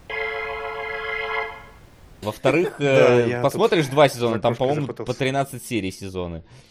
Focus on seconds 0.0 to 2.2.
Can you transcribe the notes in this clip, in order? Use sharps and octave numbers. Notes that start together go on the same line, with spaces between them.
A4 C#5 F5 G#5 B5 C6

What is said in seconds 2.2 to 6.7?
Во-вторых, э, посмотришь два сезона, там, по-моему, по 13 серий сезоны.